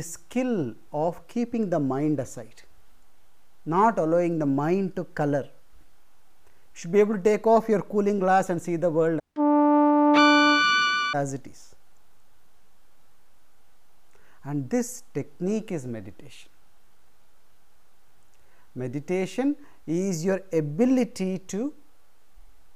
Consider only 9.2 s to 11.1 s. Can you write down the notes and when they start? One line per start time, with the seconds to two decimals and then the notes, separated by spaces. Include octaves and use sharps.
9.39 D4
10.14 D6 F#6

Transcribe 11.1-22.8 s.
as it is. And this technique is meditation. Meditation is your ability to